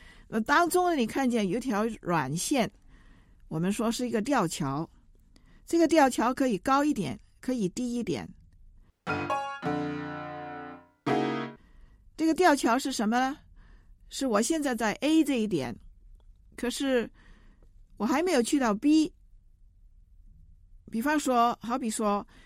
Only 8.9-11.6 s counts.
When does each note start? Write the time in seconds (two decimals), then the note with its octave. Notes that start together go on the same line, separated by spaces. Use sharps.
9.07 G1 C#2 D3 F6 D#7
9.30 C#5 G#5
9.62 F2 D3
11.07 C#3 A#3 D#4 E4 F#4 G#4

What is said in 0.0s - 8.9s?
那当中呢，你看见有一条软线，我们说是一个吊桥。这个吊桥可以高一点，可以低一点。